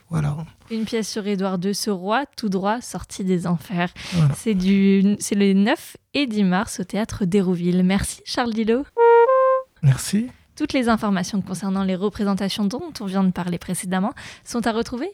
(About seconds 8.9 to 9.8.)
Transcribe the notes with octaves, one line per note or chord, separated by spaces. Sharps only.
A#4
C5